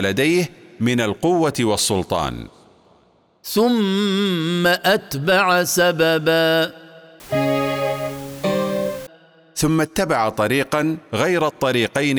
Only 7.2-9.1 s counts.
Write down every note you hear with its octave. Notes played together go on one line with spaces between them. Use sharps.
C#3 C#4 G#4 C#5 D#5
D#3 G3 C5 D5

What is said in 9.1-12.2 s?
ثم اتبع طريقا غير الطريقين